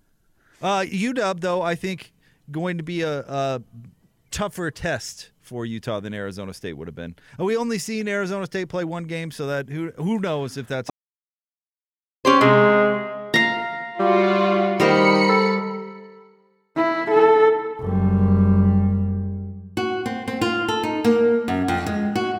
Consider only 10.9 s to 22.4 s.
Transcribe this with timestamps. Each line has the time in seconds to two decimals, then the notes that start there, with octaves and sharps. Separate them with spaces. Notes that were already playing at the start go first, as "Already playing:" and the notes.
12.25 C#4 G4 C5
12.41 C3 G#3
13.34 F5 A#5
13.99 G3 F4 F#4
14.80 D#3 G3 A#4 C5 B5 C#7
15.29 A4
16.76 E4
17.11 A4
17.81 F#1 G3
19.77 F#4
20.06 C4
20.28 C4
20.41 F4
20.68 A4
20.83 D#4
21.04 A#3
21.48 F#2
21.68 F2
21.86 G#3
22.16 F#4